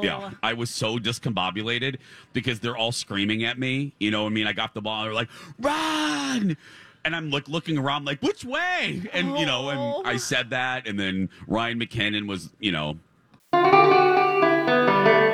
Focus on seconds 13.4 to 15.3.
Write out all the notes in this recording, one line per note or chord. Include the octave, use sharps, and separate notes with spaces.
F4
F#4
G4
G4
F#4
G4
E4
B3
G3
A3